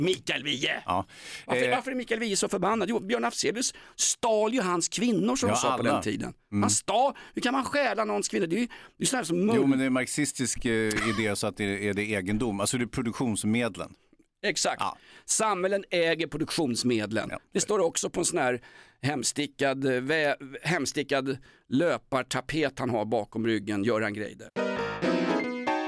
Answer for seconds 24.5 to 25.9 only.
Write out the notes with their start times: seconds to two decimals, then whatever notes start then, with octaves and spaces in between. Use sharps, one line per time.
24.56 G3 B3 A#4 B4 D#5
24.76 G#1 A#4
25.02 F3 F#3 B3 C4 D#4 E4
25.28 B3 C#4 D#4 E4 G#4 A4
25.39 B3 C7
25.67 D#4 F#4 C#5 G5 A5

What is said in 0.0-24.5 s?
Mikael Wiehe. Ja. Varför, Eh, varför är Mikael Wiehe så förbannad? Jo, Björn Afzelius stal ju hans kvinnor som Ja, de sa på alla. den tiden. Han stal, hur kan man stjäla någons kvinnor? Det är ju det är som. Jo men det är en marxistisk eh, idé så att det är det egendom, alltså det är produktionsmedlen. Exakt. Ja. Samhällen äger produktionsmedlen. Ja. Det står också på en sån här hemstickad, eh, hemstickad löpartapet han har bakom ryggen, Göran Greider.